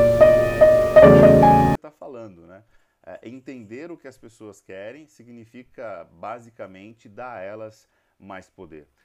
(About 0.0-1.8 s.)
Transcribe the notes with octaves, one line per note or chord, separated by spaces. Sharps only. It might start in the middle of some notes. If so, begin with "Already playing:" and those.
Already playing: A#2 A#3 D5
D#5
D#5
D#5
E2 C#3 F#3 A3 D5
D#5
G#5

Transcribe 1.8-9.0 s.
está falando, né? É, entender o que as pessoas querem significa basicamente dar a elas mais poder.